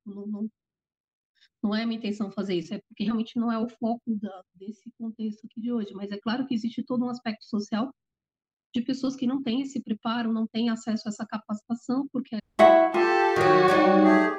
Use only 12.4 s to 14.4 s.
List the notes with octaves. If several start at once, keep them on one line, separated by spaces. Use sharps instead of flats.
E4 F#4 E5 F#5
F4 G4 A4
D#3 F#3 F#4
F#3 G3 D#4
A3 G4 G#4